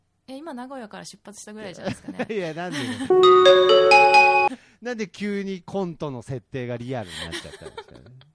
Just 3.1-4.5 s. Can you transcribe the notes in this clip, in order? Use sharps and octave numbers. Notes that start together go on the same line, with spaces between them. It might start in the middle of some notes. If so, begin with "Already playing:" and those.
Already playing: F#4
D#6
C#5
A4
G#5
G#5